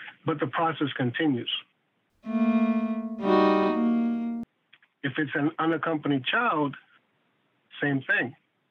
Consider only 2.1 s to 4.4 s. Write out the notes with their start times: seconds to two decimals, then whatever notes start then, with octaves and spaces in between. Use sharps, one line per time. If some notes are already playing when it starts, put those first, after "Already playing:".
2.26 A3 A#3
3.21 G3 D#4 F#4
3.72 A#3